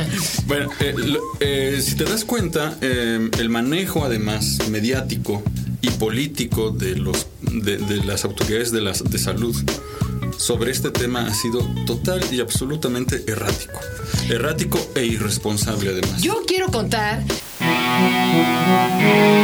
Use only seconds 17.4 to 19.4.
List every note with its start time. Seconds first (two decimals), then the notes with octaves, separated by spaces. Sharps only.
17.61 B2 E3
17.96 F#3
18.30 E3
18.59 E3
18.65 F#3
18.99 D#3 G#3
19.07 E3
19.14 D#3